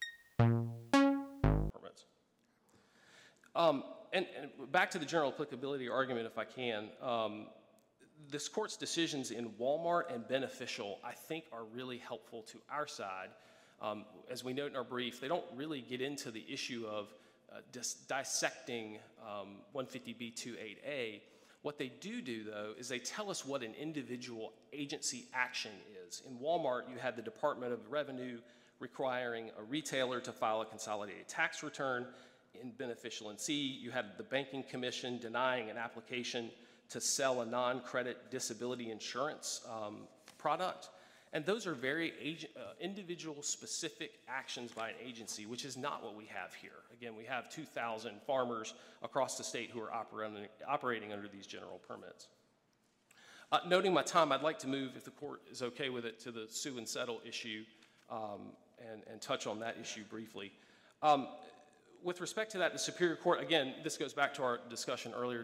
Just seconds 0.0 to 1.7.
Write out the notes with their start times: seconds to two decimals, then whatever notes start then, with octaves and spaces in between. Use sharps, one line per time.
0.02 A#6
0.39 A#2
0.94 C#4
1.44 G#1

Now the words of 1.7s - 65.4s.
permits. Um, and, and back to the general applicability argument, if I can. Um, this court's decisions in Walmart and Beneficial, I think, are really helpful to our side. Um, as we note in our brief, they don't really get into the issue of uh, dis- dissecting um, 150B28A, What they do do, though, is they tell us what an individual agency action is. In Walmart, you had the Department of Revenue requiring a retailer to file a consolidated tax return. In Beneficial N.C., you had the Banking Commission denying an application to sell a non-credit disability insurance um, product. And those are very uh, individual specific actions by an agency, which is not what we have here. Again, we have 2,000 farmers across the state who are operating, operating under these general permits. Uh, noting my time, I'd like to move, if the court is okay with it, to the sue and settle issue um, and, and touch on that issue briefly. Um, with respect to that, the Superior Court, again, this goes back to our discussion earlier,